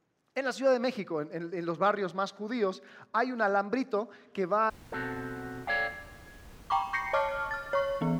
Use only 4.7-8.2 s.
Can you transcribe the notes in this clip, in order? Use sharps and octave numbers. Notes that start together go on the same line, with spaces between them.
B2 C4 F#4 A4
A4 C#5 D5 F5 G5
G5 A#5 B5 C#6 D6
C#6 G6 A#6 C7 C#7
C#5 D#5 A5 C#6 D6 F6
F6 A6
C#5 C#6
E3 B3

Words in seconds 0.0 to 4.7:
en la Ciudad de México, en, los barrios más judíos, hay un alambrito que va